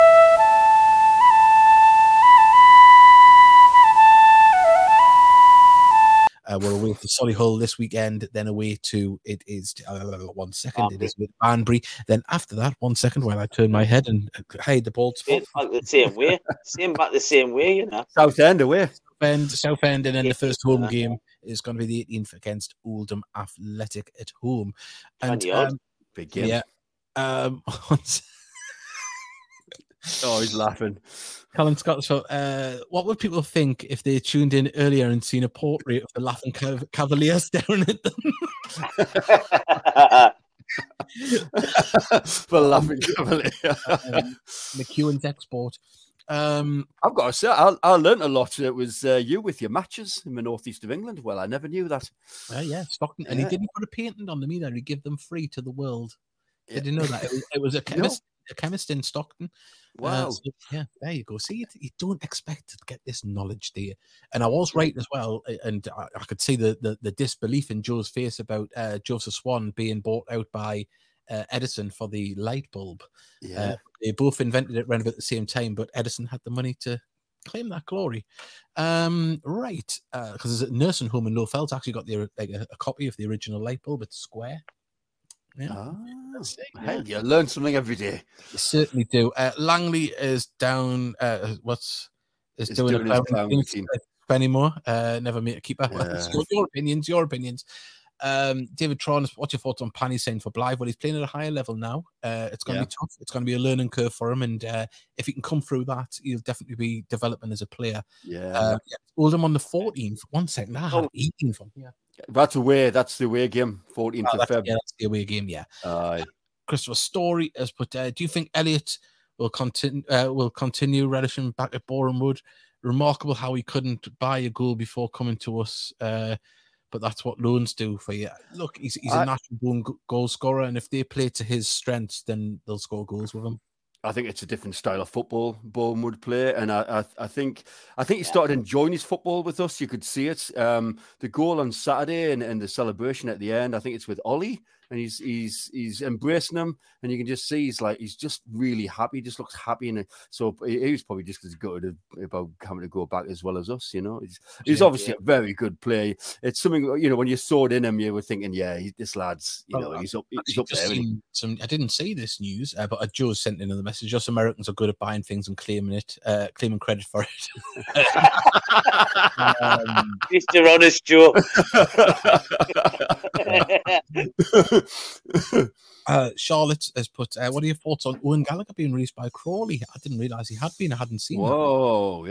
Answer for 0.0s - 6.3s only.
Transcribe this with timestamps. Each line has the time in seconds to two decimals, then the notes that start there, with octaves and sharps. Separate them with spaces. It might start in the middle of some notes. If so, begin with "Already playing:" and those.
Already playing: E5
0.38 A5
1.21 B5
1.30 A5
2.23 B5
2.38 A5
2.53 B5
3.72 B5
3.84 A5
3.95 A5
4.53 F#5
4.64 E5
4.76 F#5
4.88 A5
4.99 B5
5.91 A5